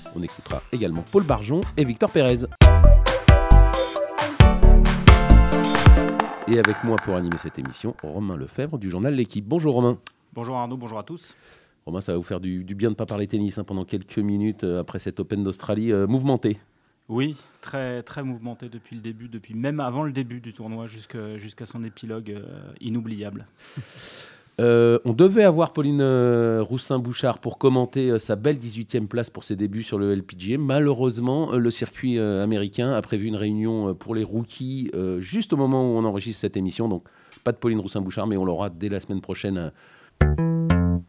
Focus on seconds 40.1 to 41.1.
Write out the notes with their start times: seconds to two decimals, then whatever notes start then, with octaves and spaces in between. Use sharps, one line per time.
40.20 D2
40.38 E3
40.70 F2